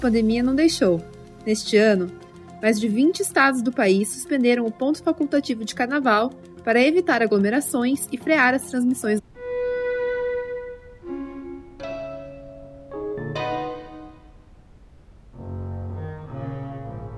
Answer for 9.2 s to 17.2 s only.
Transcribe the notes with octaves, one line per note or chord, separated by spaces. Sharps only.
B4
C#4 F4
C#3 E5
D#4 G#4 C#5
A#2 D3 A6
D#4 B4 D#5 F#5 B5 C6
F#1
D#3
A#2 C#3
A#1 G#2